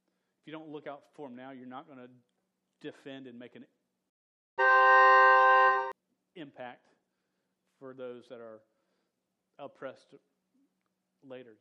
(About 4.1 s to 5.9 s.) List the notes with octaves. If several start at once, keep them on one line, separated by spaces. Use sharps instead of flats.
G4 C5 A#5